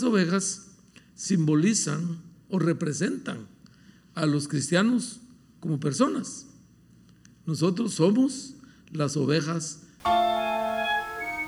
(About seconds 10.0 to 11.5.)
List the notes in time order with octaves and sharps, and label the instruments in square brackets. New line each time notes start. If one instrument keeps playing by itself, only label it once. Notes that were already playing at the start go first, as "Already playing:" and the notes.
[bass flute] A3 [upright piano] F4 A5 C#6
[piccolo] G#5
G#5
[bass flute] A4 [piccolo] G#6
[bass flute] D#4 [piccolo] C#7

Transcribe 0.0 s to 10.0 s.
ovejas simbolizan o representan a los cristianos como personas. Nosotros somos las ovejas